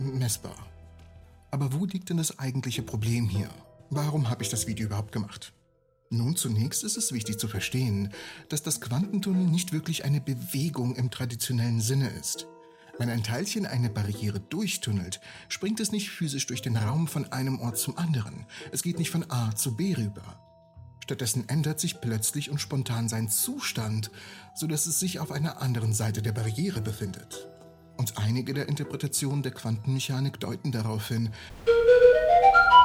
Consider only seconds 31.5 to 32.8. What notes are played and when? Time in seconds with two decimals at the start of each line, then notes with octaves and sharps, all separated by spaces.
31.67 A#4
31.87 B4
32.01 B4
32.14 D#5
32.28 F5
32.42 G5
32.54 F6
32.70 B5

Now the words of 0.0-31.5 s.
messbar. Aber wo liegt denn das eigentliche Problem hier? Warum habe ich das Video überhaupt gemacht? Nun, zunächst ist es wichtig zu verstehen, dass das Quantentunnel nicht wirklich eine Bewegung im traditionellen Sinne ist. Wenn ein Teilchen eine Barriere durchtunnelt, springt es nicht physisch durch den Raum von einem Ort zum anderen. Es geht nicht von A zu B rüber. Stattdessen ändert sich plötzlich und spontan sein Zustand, so dass es sich auf einer anderen Seite der Barriere befindet. Und einige der Interpretationen der Quantenmechanik deuten darauf hin,